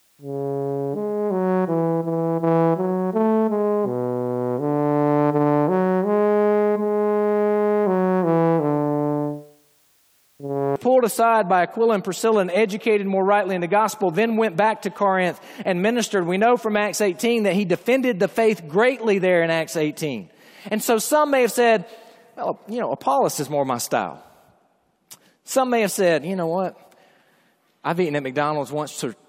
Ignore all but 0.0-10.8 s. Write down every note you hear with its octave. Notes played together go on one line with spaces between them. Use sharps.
C#3
G#3
F#3
E3
E3
E3
F#3
A3
G#3
B2
D3
D3
F#3
G#3
G#3
F#3
E3
D3
C#3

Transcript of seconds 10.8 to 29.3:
pulled aside by Aquila and Priscilla and educated more rightly in the gospel, then went back to Corinth and ministered. We know from Acts 18 that he defended the faith greatly there in Acts 18. And so some may have said, well, you know, Apollos is more my style. Some may have said, you know what? I've eaten at McDonald's once or